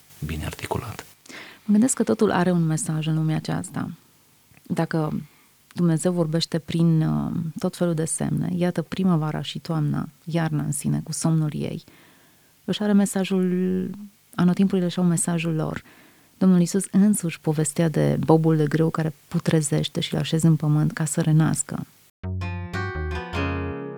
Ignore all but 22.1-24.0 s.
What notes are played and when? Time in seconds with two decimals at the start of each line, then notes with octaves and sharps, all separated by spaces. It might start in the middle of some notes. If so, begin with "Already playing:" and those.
22.24 F#2
22.41 F3
22.73 G2 F#4 G4
22.95 D#2
23.11 F3 B3
23.33 F2 C#3 G#3 A#3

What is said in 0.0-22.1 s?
bine articulat. Mă gândesc că totul are un mesaj în lumea aceasta. Dacă Dumnezeu vorbește prin uh, tot felul de semne. Iată primăvara și toamna, iarna în sine, cu somnul ei. Își are mesajul, anotimpurile și au mesajul lor. Domnul Isus însuși povestea de bobul de greu care putrezește și îl așeze în pământ ca să renască.